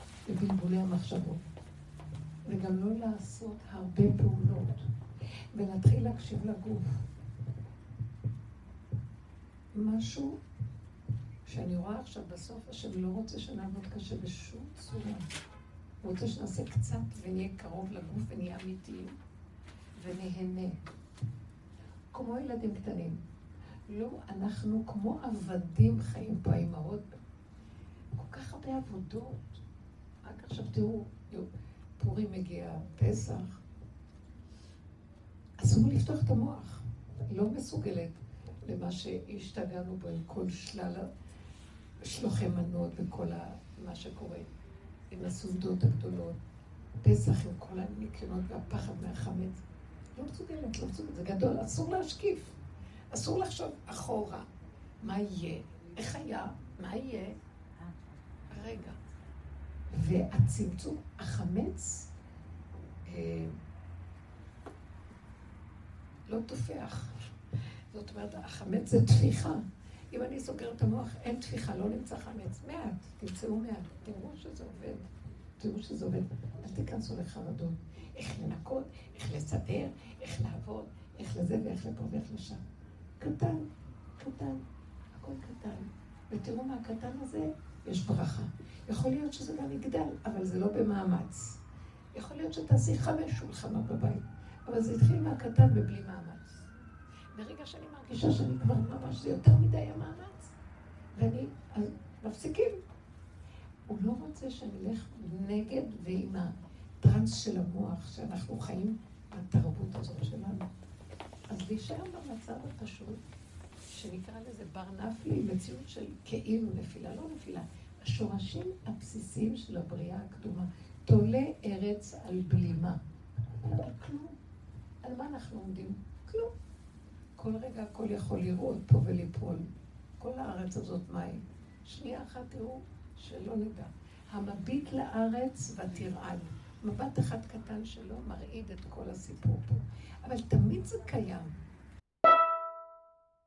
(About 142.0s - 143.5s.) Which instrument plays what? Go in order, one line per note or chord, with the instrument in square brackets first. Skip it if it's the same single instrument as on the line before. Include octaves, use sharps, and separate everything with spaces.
[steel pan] E5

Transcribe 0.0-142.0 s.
לבלבולי המחשבות. וגם לא לעשות הרבה פעולות ולהתחיל להקשיב לגוף. משהו שאני רואה עכשיו בסוף, השם לא רוצה שנעבוד קשה בשום צורה. הוא רוצה שנעשה קצת ונהיה קרוב לגוף ונהיה אמיתיים ונהנה. כמו ילדים קטנים. לא, אנחנו כמו עבדים חיים פה, האימהות. כל כך הרבה עבודות. רק עכשיו תראו, פורים מגיע, פסח. אסור לפתוח את המוח. לא מסוגלת למה שהשתגענו בו עם כל שלל שלוחי מנות וכל מה שקורה, עם הסעודות הגדולות, פסח עם כל הניקיונות והפחד מהחמץ. לא מסוגלת, לא מסוגלת, זה גדול, אסור להשקיף. אסור לחשוב אחורה, מה יהיה, איך היה, מה יהיה, רגע. והצמצום, החמץ, אה, לא תופח. זאת אומרת, החמץ זה טפיחה. אם אני סוגר את המוח, אין טפיחה, לא נמצא חמץ. מעט, תמצאו מעט, תראו שזה עובד. תראו שזה עובד. אל תיכנסו לחרדות. איך לנקות, איך לסדר, איך לעבוד, איך לזה ואיך לפה ואיך לשם. קטן, קטן, הכל קטן. ותראו מהקטן הזה יש ברכה. יכול להיות שזה גם יגדל, אבל זה לא במאמץ. יכול להיות שתעשי חמש שולחנות בבית, אבל זה התחיל מהקטן ובלי מאמץ. ברגע שאני מרגישה שאני כבר ממש, זה יותר מדי המאמץ, ואני, אז מפסיקים. הוא לא רוצה שנלך נגד ועם הטראנס של המוח, שאנחנו חיים בתרבות הזאת שלנו. אז להישאר במצב הפשוט, שנקרא לזה בר נפלי, מציאות של כאילו נפילה, לא נפילה. השורשים הבסיסיים של הבריאה הקדומה. תולה ארץ על בלימה. על כלום. על מה אנחנו עומדים? כלום. כל רגע הכל יכול לראות פה וליפול. כל הארץ הזאת מים. שנייה אחת תראו שלא נדע. המביט לארץ ותרעד. מבט אחד קטן שלו מרעיד את כל הסיפור פה. אבל תמיד זה קיים.